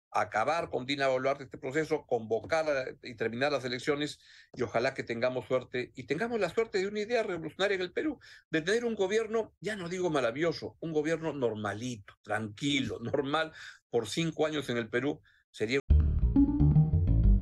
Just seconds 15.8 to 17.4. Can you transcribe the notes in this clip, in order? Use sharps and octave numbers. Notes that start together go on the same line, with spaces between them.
D2
D1
A#1
C#4
D4
D2
D#3
F2
A1
G1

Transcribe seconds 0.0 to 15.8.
acabar con Dina Boluarte este proceso, convocar y terminar las elecciones y ojalá que tengamos suerte y tengamos la suerte de una idea revolucionaria en el Perú, de tener un gobierno, ya no digo maravilloso, un gobierno normalito, tranquilo, normal, por cinco años en el Perú. Sería